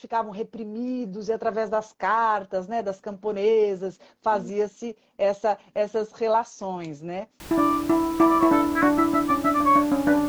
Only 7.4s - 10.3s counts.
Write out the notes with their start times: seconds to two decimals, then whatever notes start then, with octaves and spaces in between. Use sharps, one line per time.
7.51 E4
7.58 D4 D5
7.90 E4
8.20 E4 D5
8.31 D5
8.40 E4 C#5
8.51 D4 A4
8.75 E4
8.82 D4 F#4
8.98 E4 E5
9.14 D4 E5
9.29 C#4 D5
9.44 D4 E5
9.55 D5
9.60 D4
9.65 C#5
9.76 D4
9.92 C#4
10.07 D4 B4